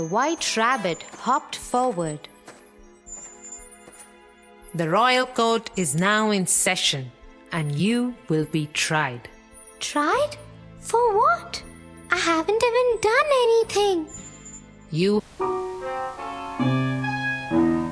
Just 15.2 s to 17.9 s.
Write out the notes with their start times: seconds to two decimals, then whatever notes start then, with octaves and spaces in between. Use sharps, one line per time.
15.39 F#4 A#5 D6
15.80 C4
16.16 C#4 F4 A4
16.59 C3 D5 G#5
17.02 G#5
17.51 E2 D3 D#4